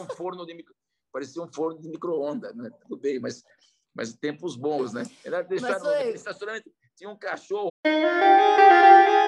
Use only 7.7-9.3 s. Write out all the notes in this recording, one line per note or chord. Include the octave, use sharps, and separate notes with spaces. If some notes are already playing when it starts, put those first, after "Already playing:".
D#4
F4
G4
G#4
G4
F4
G4
G#4